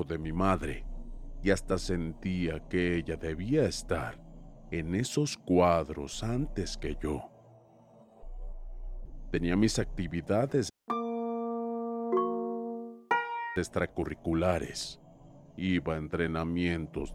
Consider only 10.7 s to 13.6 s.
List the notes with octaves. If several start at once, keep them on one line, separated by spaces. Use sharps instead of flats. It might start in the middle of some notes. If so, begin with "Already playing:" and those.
A#3 D6
F#4 C#6
A#4 G#5